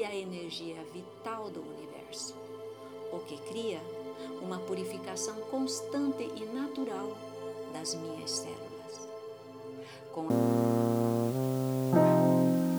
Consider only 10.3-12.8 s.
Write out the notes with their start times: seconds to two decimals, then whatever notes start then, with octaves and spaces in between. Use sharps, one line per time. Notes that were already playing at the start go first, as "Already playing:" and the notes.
Already playing: A#2 G3 C4
11.32 C3
11.93 F3 C4 D#4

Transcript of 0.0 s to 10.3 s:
a energia vital do universo, o que cria uma purificação constante e natural das minhas células. Com